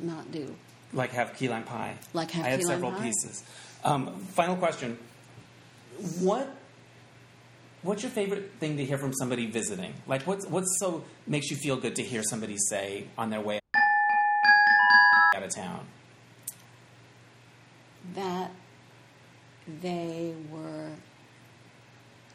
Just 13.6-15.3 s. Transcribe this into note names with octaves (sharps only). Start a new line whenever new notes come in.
G#5 A6
G#5
G#5 G#6
A6
B5
G#6
E6 G#6